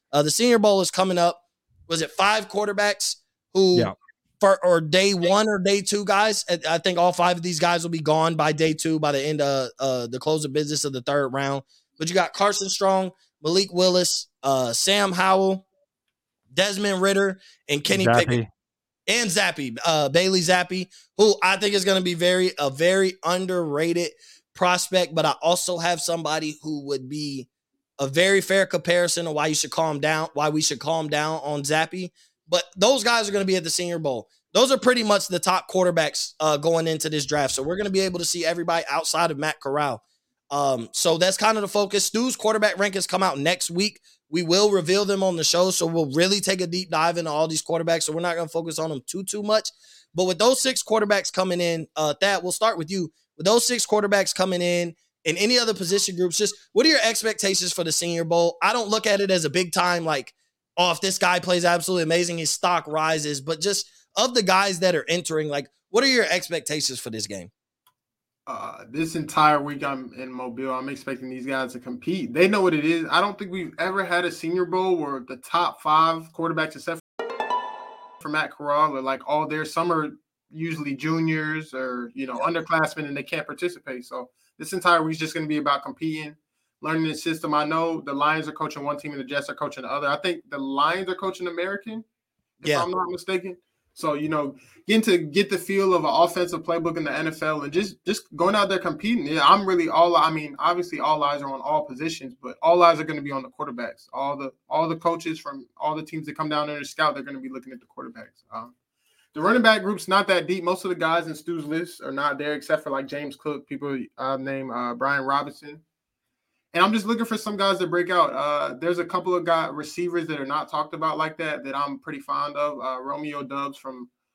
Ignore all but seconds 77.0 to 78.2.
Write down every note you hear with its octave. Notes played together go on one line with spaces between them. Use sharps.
A#4
C5
A5
B5